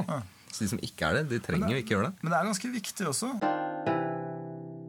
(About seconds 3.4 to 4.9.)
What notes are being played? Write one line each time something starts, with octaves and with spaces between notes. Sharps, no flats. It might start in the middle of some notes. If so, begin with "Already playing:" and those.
D#3 C4 D4 F4
C3 E3 B4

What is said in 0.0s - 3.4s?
da. Så de som ikke er det, de trenger jo ikke gjøre det. Men det er ganske viktig også.